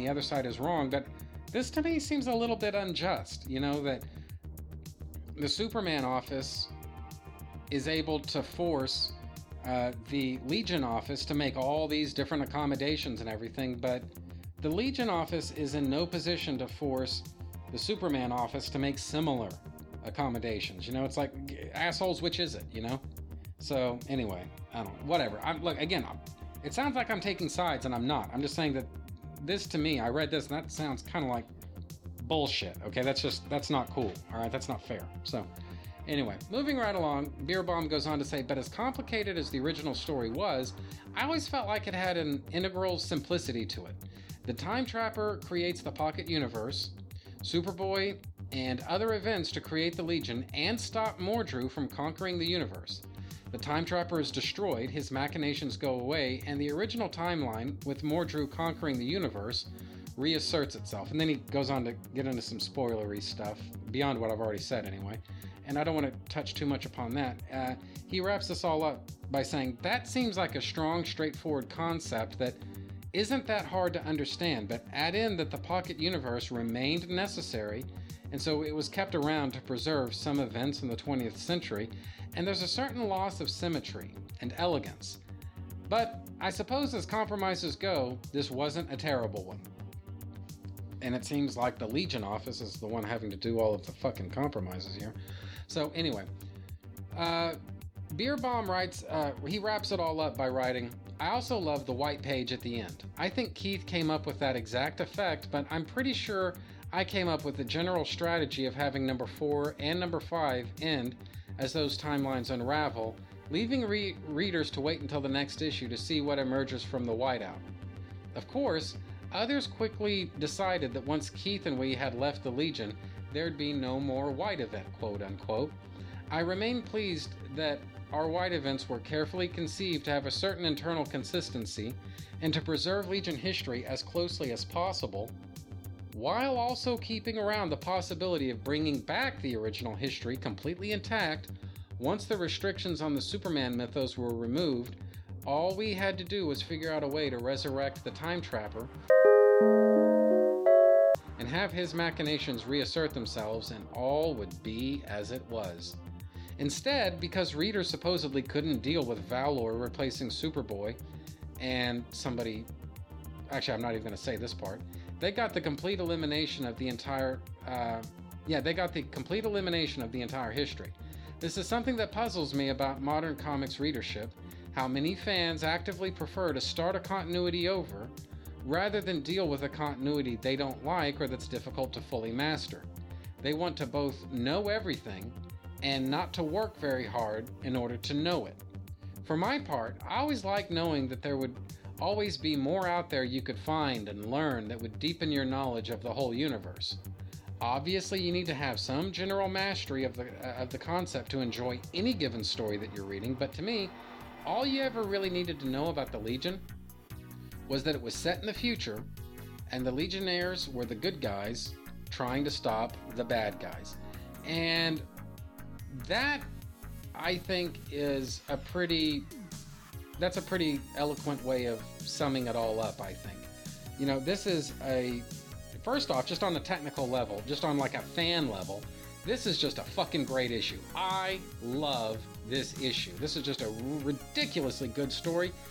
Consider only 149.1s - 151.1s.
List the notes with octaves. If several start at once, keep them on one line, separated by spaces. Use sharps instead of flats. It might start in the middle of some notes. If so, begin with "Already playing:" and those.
Already playing: C5 D#5
G#4
A3
D#4
F#4
G#4 C#5 E5